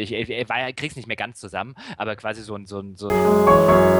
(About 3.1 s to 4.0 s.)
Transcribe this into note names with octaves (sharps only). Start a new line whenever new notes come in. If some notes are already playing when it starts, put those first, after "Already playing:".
Already playing: F#2 G#4 G#5
G#3
E3 C#5 C#6
F#2 C#5 C#6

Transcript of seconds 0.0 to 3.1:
Ich, ich, ich krieg's nicht mehr ganz zusammen, aber quasi so ein, so ein, so